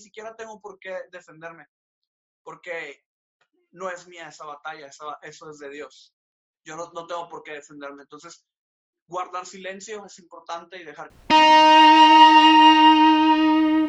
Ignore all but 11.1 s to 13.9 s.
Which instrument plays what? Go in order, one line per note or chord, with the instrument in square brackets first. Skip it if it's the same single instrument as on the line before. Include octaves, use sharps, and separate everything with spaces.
[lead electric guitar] D#4 [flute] A#5